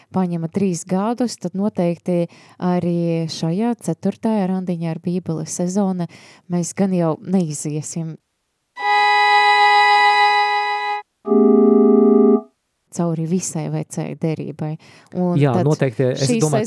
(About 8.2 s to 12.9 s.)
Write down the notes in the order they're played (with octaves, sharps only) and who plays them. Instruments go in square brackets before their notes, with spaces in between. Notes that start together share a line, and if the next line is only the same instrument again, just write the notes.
[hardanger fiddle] G#4 B5
[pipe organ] A3 B3 C#4 G4 G#4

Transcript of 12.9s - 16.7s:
cauri visam visai vecai derībai. Un Jā, noteikti. Es domāju,